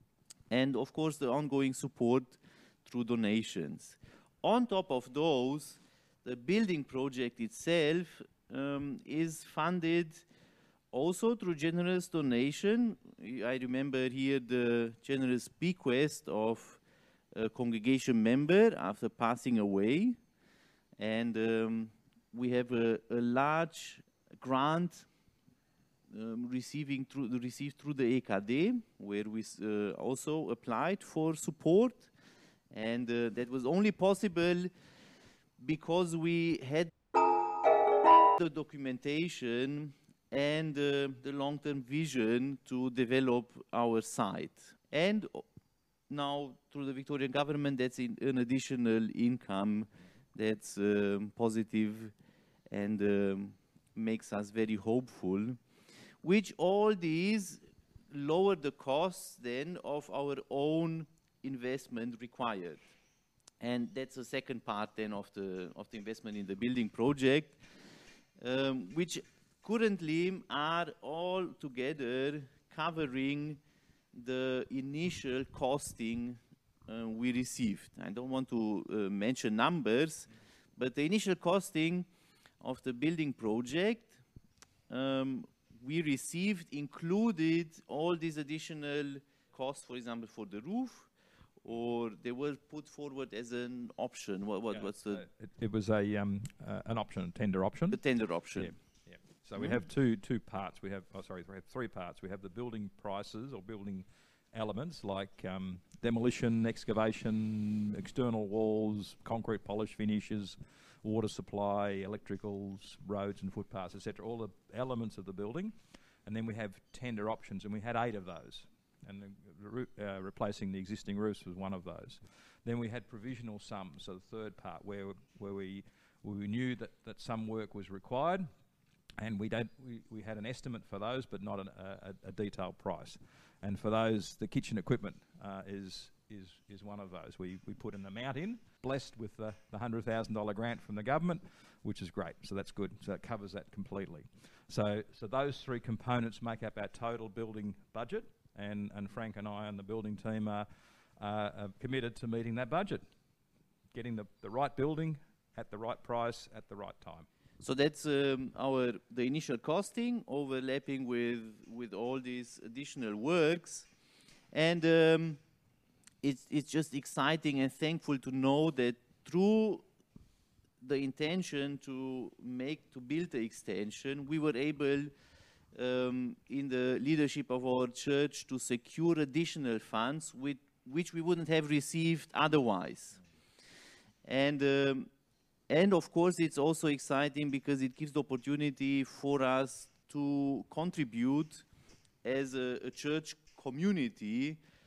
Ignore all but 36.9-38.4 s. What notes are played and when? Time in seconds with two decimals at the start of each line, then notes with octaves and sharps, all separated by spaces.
37.14 F4 A4 G#5 A#5 D#6
37.64 G#4 A#4 D#5 F5 G5 G#5
37.87 G#4 D5
38.04 E4 A#4 D#5 F5 G5 B5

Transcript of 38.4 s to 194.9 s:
the documentation and uh, the long-term vision to develop our site. And now through the Victorian government, that's in, an additional income that's um, positive and um, makes us very hopeful which all these lower the costs then of our own investment required. And that's the second part then of the, of the investment in the building project, um, which currently are all together covering the initial costing uh, we received. I don't want to uh, mention numbers, but the initial costing of the building project um, we received included all these additional costs, for example, for the roof, or they were put forward as an option. What, what Yeah, what's the, it, it was a um, uh, an option, a tender option. the tender option? Yeah, yeah. So we have two two parts. We have oh sorry, we have three parts. We have the building prices or building elements like um, demolition, excavation, external walls, concrete polish finishes, water supply, electricals, roads and footpaths, etc. All the elements of the building, and then we have tender options, and we had eight of those. And the, uh, replacing the existing roofs was one of those. Then we had provisional sums, so the third part where where we we knew that, that some work was required, and we don't we, we had an estimate for those, but not an, a, a detailed price. And for those, the kitchen equipment uh, is is is one of those. We we put an amount in, blessed with the, the hundred thousand dollar grant from the government, which is great. So that's good. So it covers that completely. So so those three components make up our total building budget, and and Frank and I and the building team are, uh, are committed to meeting that budget, getting the, the right building at the right price at the right time. So that's um, our the initial costing overlapping with with all these additional works, and um, it's it's just exciting and thankful to know that through the intention to make to build the extension, we were able. Um, in the leadership of our church to secure additional funds with, which we wouldn't have received otherwise. And um, and of course, it's also exciting because it gives the opportunity for us to contribute as a, a church community